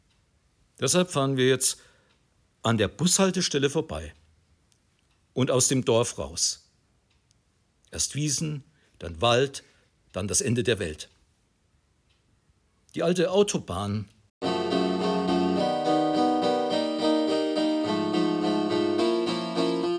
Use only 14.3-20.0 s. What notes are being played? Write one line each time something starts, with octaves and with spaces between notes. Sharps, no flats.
F#2 C#3 F3 A3
F#2 C#3 F3 A3
F#2 C#3 F3 A3
F#2 C#3 F3 A3
D#3 G3 B3
D#3 G3 B3
D#3 G3 B3
D#3 G3 B3
G3 A#3 D#4
G3 A#3 D#4
G3 A#3 D#4
G3 A#3 D#4
G#2 F3 A3
G#2 F3 A3
G#2 F3 A3
G#2 F3 A3
F3 A#3 C#4 E4
F3 A#3 C#4 E4
F3 A#3 C#4 E4
F3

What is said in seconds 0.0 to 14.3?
Deshalb fahren wir jetzt an der Bushaltestelle vorbei und aus dem Dorf raus. Erst Wiesen, dann Wald, dann das Ende der Welt. Die alte Autobahn